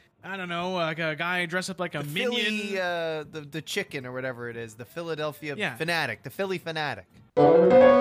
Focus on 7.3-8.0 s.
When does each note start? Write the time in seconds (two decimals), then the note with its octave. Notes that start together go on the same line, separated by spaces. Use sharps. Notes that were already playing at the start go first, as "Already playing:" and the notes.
7.37 D3 B4
7.45 E3
7.54 F3
7.61 F#3
7.70 B3 C5
7.81 C#5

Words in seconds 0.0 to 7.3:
I don't know, like a guy dressed up like a minion? Philly, uh, the the chicken or whatever it is, the Philadelphia Yeah. Phanatic, the Phillie Phanatic.